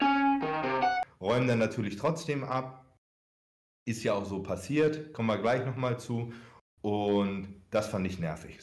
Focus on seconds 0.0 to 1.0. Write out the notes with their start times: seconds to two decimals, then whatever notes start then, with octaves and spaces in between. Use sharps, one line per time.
0.01 C#4
0.42 D#3
0.63 C3
0.82 F#5